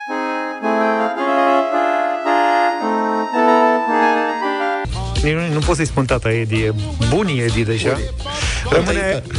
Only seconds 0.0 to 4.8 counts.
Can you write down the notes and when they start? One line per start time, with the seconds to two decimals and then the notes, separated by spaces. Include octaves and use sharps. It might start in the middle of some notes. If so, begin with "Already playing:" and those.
Already playing: G#5
0.08 C4 D#4 G#4
0.62 A3 C4 E4 G#4 G#5
0.80 G5
0.99 F5
1.16 C#4 F4 G#4 F5
1.27 E5
1.37 D#5
1.46 E5
1.71 D4 F4 G#4
2.25 D4 F4 G#4 A#5
2.79 A3 C4 D#4
3.33 B3 E4 A4 A5
3.47 A#5
3.61 A5
3.87 A#3 D#4 G#4
4.01 G#5
4.15 A5
4.28 A#5
4.41 D4 G4 B5
4.60 F5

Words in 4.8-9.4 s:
nu, nu pot să-i spun tata Eddie, e bunii Eddie deja. Rămâne